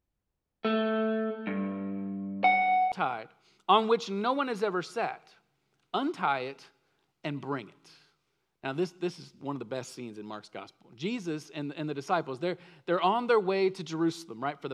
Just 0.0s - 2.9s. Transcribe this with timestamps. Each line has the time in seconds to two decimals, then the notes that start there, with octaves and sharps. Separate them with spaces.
0.65 A3
1.47 G2
2.44 F#5